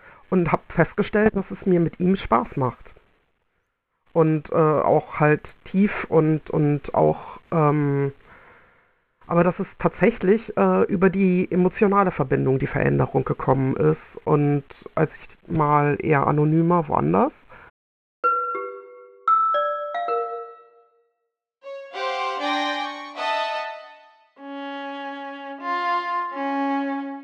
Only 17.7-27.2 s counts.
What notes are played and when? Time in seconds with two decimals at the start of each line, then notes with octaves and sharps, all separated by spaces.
18.24 B4
18.55 G4
19.28 E6
19.54 D5
19.95 F5
20.08 A#4
21.63 C#5
21.93 G4 C5 F5 F#5
22.39 D4 D5 G5 G#5 C6 A#6
22.83 C#6
23.17 D#5 E5 F#5 A5
24.41 C#4
25.62 F4
26.33 C#4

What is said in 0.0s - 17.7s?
und habe festgestellt, dass es mir mit ihm Spaß macht. Und äh, auch halt tief und, und auch, ähm, aber dass es tatsächlich äh, über die emotionale Verbindung die Veränderung gekommen ist. Und als ich mal eher anonymer woanders